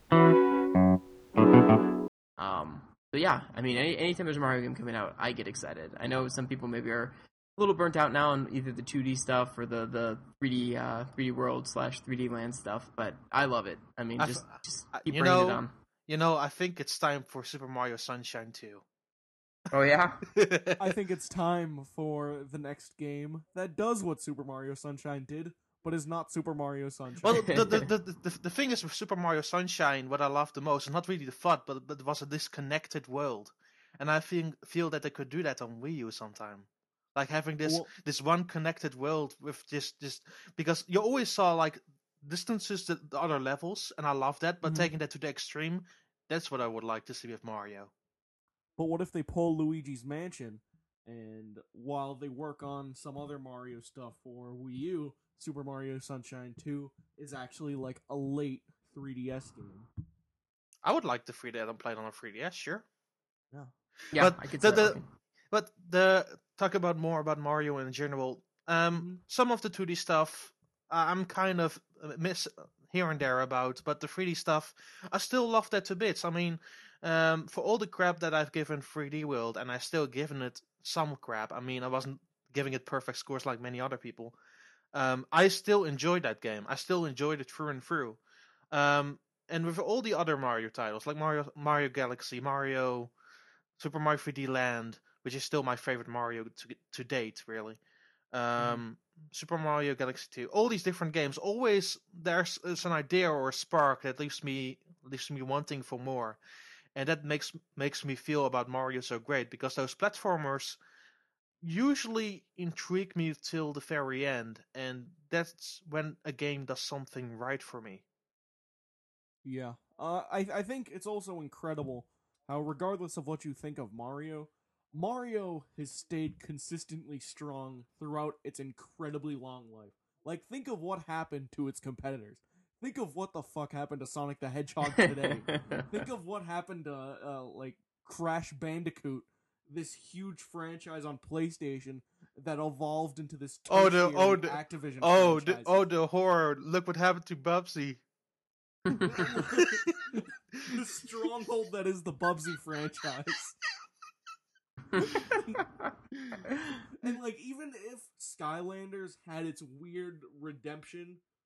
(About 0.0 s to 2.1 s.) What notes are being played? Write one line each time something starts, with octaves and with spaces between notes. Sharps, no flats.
E3 C#4 F#4 B4
F#2
A2 D3 F#3 B3 E4 G#4
B2
A2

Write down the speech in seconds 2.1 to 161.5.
Um, but yeah, I mean, any, anytime there's a Mario game coming out, I get excited. I know some people maybe are a little burnt out now on either the 2D stuff or the the 3D uh, 3D World slash 3D Land stuff, but I love it. I mean, just f- just keep you bringing know- it on. You know, I think it's time for Super Mario Sunshine 2. Oh yeah, I think it's time for the next game that does what Super Mario Sunshine did, but is not Super Mario Sunshine. Well, the, the, the, the, the thing is with Super Mario Sunshine, what I love the most is not really the fun, but, but it was a disconnected world. And I think, feel that they could do that on Wii U sometime. Like having this, Well- this one connected world with just, just, because you always saw like distances to the other levels, and I love that, but Mhm. taking that to the extreme, that's what I would like to see with Mario. But what if they pull Luigi's Mansion and while they work on some other Mario stuff for Wii U, Super Mario Sunshine 2 is actually like a late 3DS game? I would like the 3D and play it on a 3DS, sure. Yeah. yeah, But I could the- the- But the talk about more about Mario in general. Um, Mhm. some of the 2D stuff I'm kind of uh, miss here and there about, but the 3D stuff I still love that to bits. I mean, um, for all the crap that I've given 3D World, and I still given it some crap. I mean, I wasn't giving it perfect scores like many other people. Um, I still enjoyed that game. I still enjoyed it through and through. Um, and with all the other Mario titles, like Mario, Mario Galaxy, Mario, Super Mario 3D Land, which is still my favorite Mario to to date, really. Um, Super Mario Galaxy 2, all these different games, always there's, there's an idea or a spark that leaves me leaves me wanting for more, and that makes makes me feel about Mario so great because those platformers usually intrigue me till the very end, and that's when a game does something right for me. Yeah. Uh, I I think it's also incredible how, regardless of what you think of Mario, Mario has stayed consistently strong throughout its incredibly long life. Like, think of what happened to its competitors. Think of what the fuck happened to Sonic the Hedgehog today. think of what happened to uh, like Crash Bandicoot, this huge franchise on PlayStation that evolved into this Oh, the- oh, the- Activision. Oh, the, oh, the horror! Look what happened to Bubsy. the stronghold that is the Bubsy franchise. and like even if Skylanders had its weird redemption